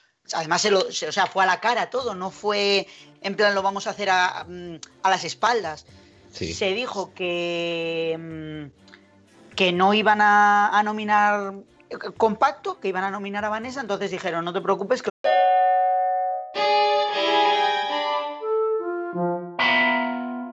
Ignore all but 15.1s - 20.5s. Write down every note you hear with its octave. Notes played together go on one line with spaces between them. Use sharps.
C#5 D#5 F#5
G#4 D5
G3 E4 G#4 G#5 G#6 A#6
G5
D4 D5 B5
A4
F4
F3
B3 F4 E5 A#5